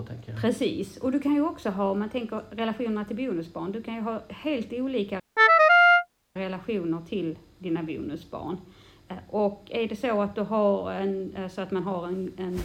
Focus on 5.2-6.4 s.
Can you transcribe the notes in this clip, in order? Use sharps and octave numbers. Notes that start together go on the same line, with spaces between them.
A4
E5
D#5
F5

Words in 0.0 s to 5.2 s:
tänker jag. Precis, och du kan ju också ha, om man tänker relationerna till bonusbarn, du kan ju ha helt olika